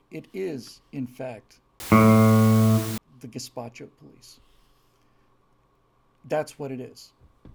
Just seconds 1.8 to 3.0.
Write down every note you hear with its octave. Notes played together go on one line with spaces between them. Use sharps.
A2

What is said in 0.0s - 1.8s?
It is, in fact,